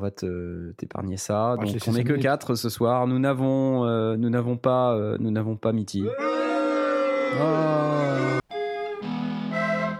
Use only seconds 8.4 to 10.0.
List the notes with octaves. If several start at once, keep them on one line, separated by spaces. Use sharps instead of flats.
G#4 F5
E3 G#3 B3
C5 E5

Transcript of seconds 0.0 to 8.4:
va te t'épargner ça. Ah, Donc, on n'est que minutes. quatre ce soir. Nous n'avons, euh, nous n'avons pas, euh, nous n'avons pas Mitty. Oh,